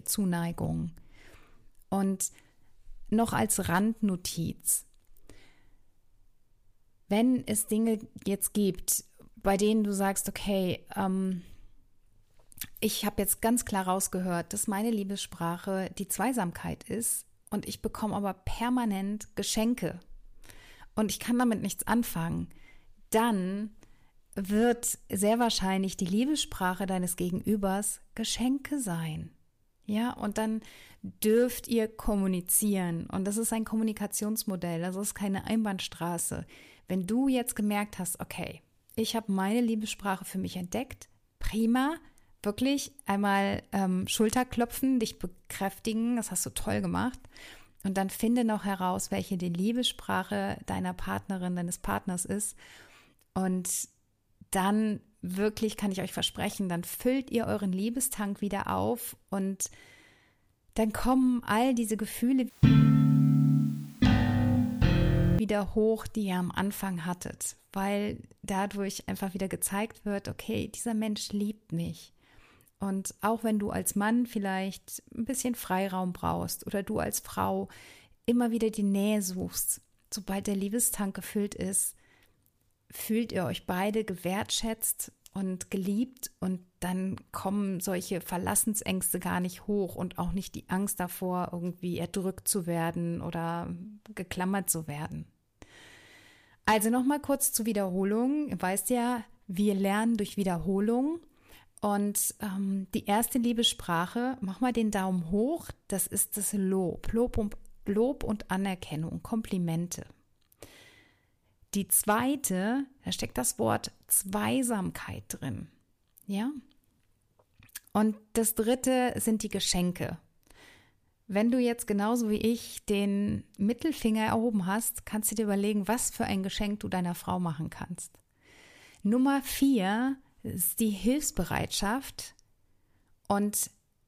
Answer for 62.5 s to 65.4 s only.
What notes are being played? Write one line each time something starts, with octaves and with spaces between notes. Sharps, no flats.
D3 A3 C4
F1 E2 G#2 B3
F1 G#2 F3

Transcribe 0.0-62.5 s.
Zuneigung. Und noch als Randnotiz. Wenn es Dinge jetzt gibt, bei denen du sagst, okay, ähm, ich habe jetzt ganz klar rausgehört, dass meine Liebessprache die Zweisamkeit ist und ich bekomme aber permanent Geschenke und ich kann damit nichts anfangen, dann wird sehr wahrscheinlich die Liebessprache deines Gegenübers Geschenke sein. Ja, und dann dürft ihr kommunizieren. Und das ist ein Kommunikationsmodell, das ist keine Einbahnstraße. Wenn du jetzt gemerkt hast, okay, ich habe meine Liebessprache für mich entdeckt, prima, wirklich einmal ähm, Schulterklopfen, dich bekräftigen, das hast du toll gemacht. Und dann finde noch heraus, welche die Liebessprache deiner Partnerin, deines Partners ist. Und dann wirklich kann ich euch versprechen, dann füllt ihr euren Liebestank wieder auf und dann kommen all diese Gefühle